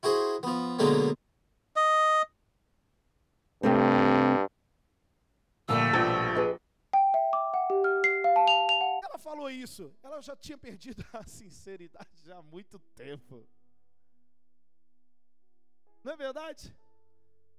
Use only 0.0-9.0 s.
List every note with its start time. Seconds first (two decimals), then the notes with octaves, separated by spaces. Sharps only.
0.03 E4 F#4 G#4 C5
0.43 F3 B3
0.79 B2 D3 F#3 G#3 A#3 B3
1.76 D#5
3.63 G2 C3 A3 C4
5.69 A#2 D3 F3 G3 A3 E6
5.93 A#1 B2 F3
6.35 G#4 B4 D#5
6.93 G5
7.14 E5
7.33 D6
7.54 F#5
7.70 G4
7.84 F6
8.04 C7
8.24 F5
8.36 A5
8.48 F7
8.69 F7
8.81 F#5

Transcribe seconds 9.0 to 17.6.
ela falou isso, ela já tinha perdido a sinceridade já há muito tempo. Não é verdade?